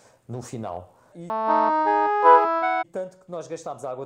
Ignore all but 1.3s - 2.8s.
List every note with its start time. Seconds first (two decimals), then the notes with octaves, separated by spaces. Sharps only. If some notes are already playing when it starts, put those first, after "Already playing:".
Already playing: A3
1.48 D#4
1.86 G#4
2.24 E4 B4
2.62 F#5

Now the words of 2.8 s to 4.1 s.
tanto que nós gastámos a água